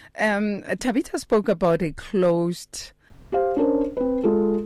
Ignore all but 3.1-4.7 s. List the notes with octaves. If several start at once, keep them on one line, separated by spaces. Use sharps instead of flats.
G4 C5 F5
C#4 D4 A#4 C5
C4 B4
G#3 F4 A4